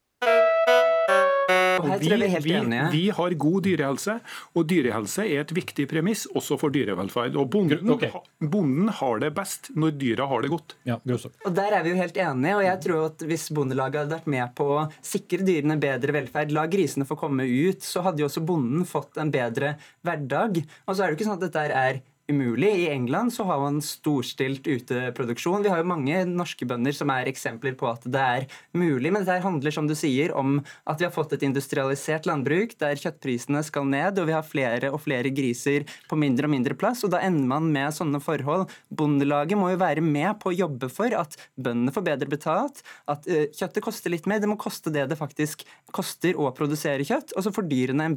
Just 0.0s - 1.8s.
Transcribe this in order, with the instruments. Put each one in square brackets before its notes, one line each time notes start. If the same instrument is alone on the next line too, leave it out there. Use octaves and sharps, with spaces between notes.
[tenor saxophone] B3
[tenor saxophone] A#3 [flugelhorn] E5
[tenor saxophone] B3 [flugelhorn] E5
[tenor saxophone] G3 [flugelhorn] C#5
[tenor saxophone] F#3